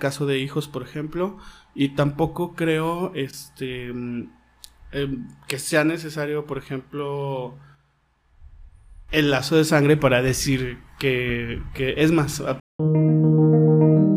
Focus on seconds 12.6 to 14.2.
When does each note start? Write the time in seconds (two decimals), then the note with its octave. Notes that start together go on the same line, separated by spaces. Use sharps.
12.79 D#3
12.95 D#4
13.08 A#3
13.24 D#3
13.38 D#3
13.53 A#3
13.67 D#3
13.81 D#4
13.97 G3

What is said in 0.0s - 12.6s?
caso de hijos, por ejemplo, y tampoco creo este mm, em, que sea necesario, por ejemplo, el lazo de sangre para decir que, que es más, ah,